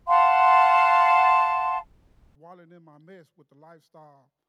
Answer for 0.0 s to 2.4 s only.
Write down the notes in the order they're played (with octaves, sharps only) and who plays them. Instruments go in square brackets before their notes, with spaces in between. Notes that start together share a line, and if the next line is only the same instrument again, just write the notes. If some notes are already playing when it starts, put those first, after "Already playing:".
[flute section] F5 F#5 A5 C6